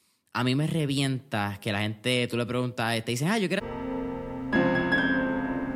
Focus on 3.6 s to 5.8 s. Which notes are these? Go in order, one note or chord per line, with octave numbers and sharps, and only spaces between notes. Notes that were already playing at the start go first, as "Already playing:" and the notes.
Already playing: F2 C3 A#3
C#2 C3 F3 G#6
G#6
G#6
G6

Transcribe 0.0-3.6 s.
A mí me revienta que la gente, tú le preguntas, te dicen, ah, yo quiero